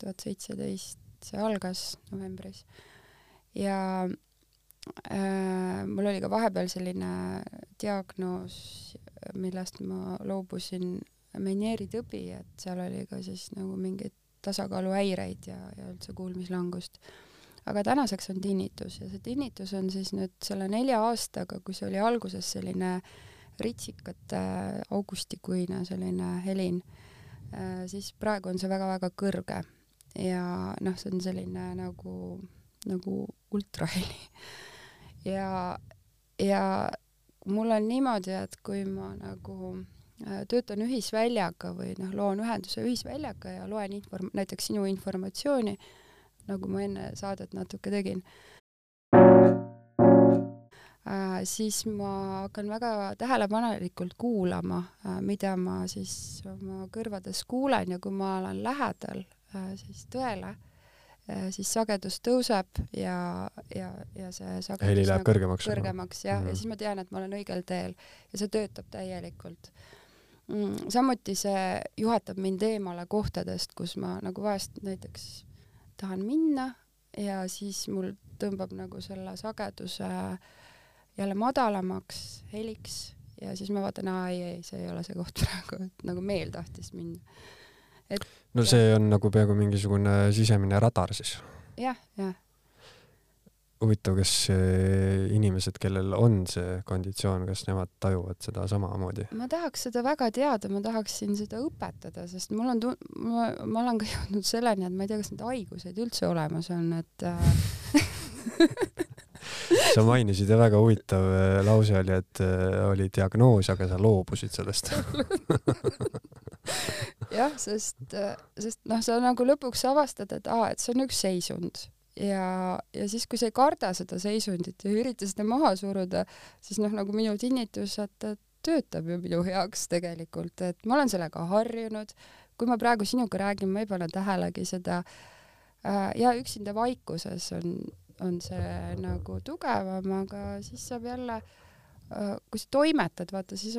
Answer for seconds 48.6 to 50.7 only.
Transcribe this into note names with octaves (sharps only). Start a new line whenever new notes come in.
A#2 F#3 C#4
A#2 F#3 C#4